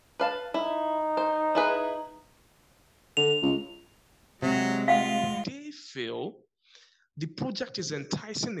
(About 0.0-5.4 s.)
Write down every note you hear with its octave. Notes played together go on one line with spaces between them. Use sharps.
B4 F5 A5
D#4 E4
C5
E4 G#4 B4
D3 F7
C#2
C3 F#3 G#3
F4 F5 F#5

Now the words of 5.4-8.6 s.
they feel the project is enticing